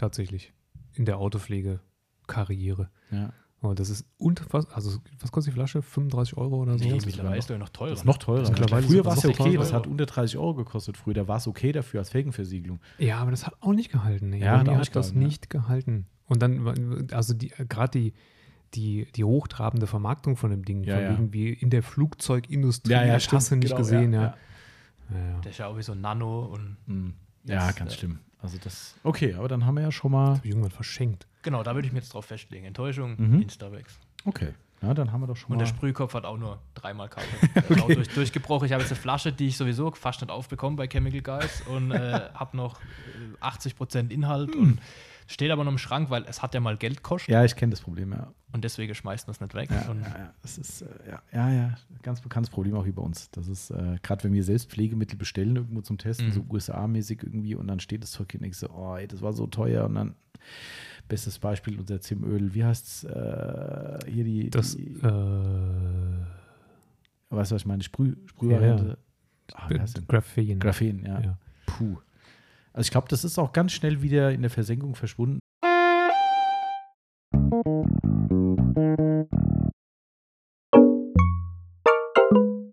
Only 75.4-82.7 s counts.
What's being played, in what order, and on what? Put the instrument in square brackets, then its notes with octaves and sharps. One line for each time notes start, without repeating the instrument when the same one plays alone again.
[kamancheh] F4
G5
[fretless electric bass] C#2
A#3
D#3
D#1
G#1
F#2
B1
D#3
D#3
D#1
[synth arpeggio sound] B3 D4 G#4 A#4 C#5
F2 C#6
A#4 D#5 A5 C#6 D6 F6
G4 A#4 C5 E5 C6 F6
G#3 B4